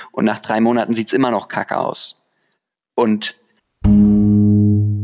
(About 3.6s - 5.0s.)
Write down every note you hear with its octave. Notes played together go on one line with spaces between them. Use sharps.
G#2